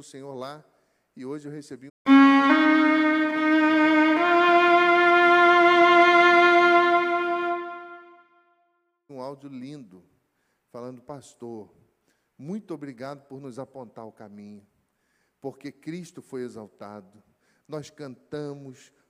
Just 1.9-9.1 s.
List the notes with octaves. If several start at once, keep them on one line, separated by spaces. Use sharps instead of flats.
C#4
D#4
D#4
F4